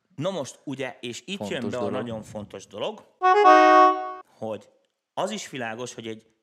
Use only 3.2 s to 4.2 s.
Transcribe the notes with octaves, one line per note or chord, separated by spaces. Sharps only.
F#4
G#4
D#4 F#4